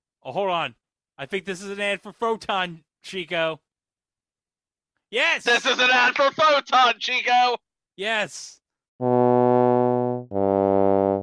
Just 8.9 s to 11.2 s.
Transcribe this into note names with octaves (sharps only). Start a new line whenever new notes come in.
B2
G2